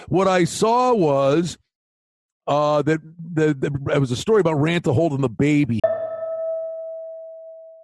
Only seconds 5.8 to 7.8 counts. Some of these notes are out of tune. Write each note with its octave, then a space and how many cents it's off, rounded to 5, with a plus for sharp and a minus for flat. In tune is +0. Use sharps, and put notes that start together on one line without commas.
E5 -25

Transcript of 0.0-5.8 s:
What I saw was uh, that the, the, it was a story about Raanta holding the baby.